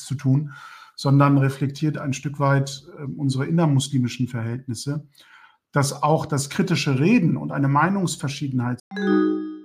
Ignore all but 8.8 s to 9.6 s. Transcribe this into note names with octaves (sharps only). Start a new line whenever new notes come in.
G3
G#4
F#4
D#4